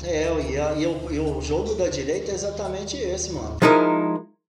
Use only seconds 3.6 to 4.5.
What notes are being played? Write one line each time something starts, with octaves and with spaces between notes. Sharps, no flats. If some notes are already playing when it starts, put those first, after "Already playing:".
F3 G#3 D#4 E4 A#4